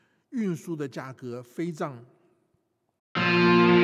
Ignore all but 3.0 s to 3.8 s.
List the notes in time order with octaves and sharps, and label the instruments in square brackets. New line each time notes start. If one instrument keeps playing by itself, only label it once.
[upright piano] A#2 [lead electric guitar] F3
[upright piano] A#3
A#2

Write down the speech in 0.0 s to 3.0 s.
运输的价格飞涨。